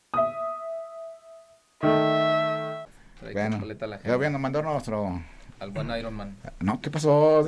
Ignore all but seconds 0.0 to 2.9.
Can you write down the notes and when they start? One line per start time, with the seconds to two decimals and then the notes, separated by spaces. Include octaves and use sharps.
0.14 E5 D#6
1.83 D#3 A3 E5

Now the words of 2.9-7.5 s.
Bueno, bien, nos mandó nuestro Al buen Iron Man. No, ¿qué pasó?